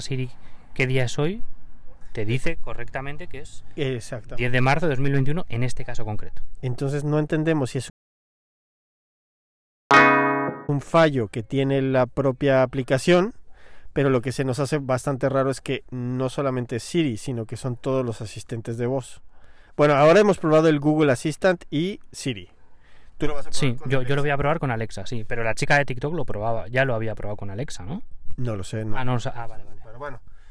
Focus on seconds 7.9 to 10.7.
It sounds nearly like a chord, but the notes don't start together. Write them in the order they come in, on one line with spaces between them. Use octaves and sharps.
C#3 D#4 B3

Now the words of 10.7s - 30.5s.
un fallo que tiene la propia aplicación, pero lo que se nos hace bastante raro es que no solamente es Siri, sino que son todos los asistentes de voz. Bueno, ahora hemos probado el Google Assistant y Siri. ¿Tú lo vas a probar Sí, con yo, yo lo voy a probar con Alexa, sí, pero la chica de TikTok lo probaba, ya lo había probado con Alexa, ¿no? No lo sé, no. Ah, no, ah, vale, vale. Pero bueno.